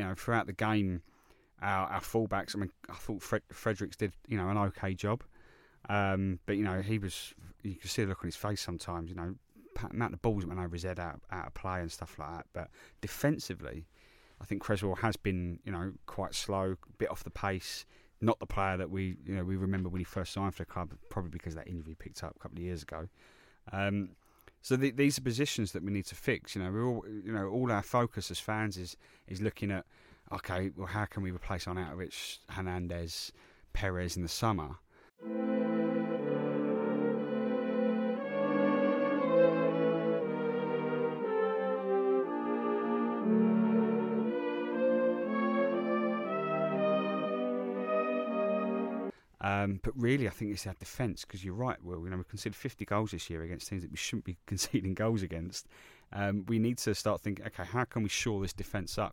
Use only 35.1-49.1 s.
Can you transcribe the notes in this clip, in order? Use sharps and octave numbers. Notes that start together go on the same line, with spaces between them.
E3 A3 C4 B4
D3 F#3 A3 C4 B4
A#4
F#3 A3 C4 B4
D#3 G#3 B3 D4 C#5
E3 A3 C#4 C5
B4
D#3 G3 B3 A#4
G3 C4 A4
G4
F3 A#3 D4 G#4
D3 F#3 A3 A#4
F3 A#3 D4 B4
C5
F3 A3 C4 C#5
D5
D#3 G3 C4 E5
D#5
G3 B3 D4
D#5
G3 A#3 C#4 D#5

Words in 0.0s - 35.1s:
know, throughout the game, our, our fullbacks. I mean, I thought Fred, Fredericks did you know an okay job. Um, but you know, he was. You could see the look on his face sometimes. You know, amount of balls that went over his head out, out of play and stuff like that. But defensively, I think Cresswell has been, you know, quite slow, a bit off the pace. Not the player that we, you know, we remember when he first signed for the club, probably because that injury picked up a couple of years ago. Um, so the, these are positions that we need to fix. You know, we're all, you know, all our focus as fans is is looking at, okay, well, how can we replace Arnautovic, Hernandez, Perez in the summer?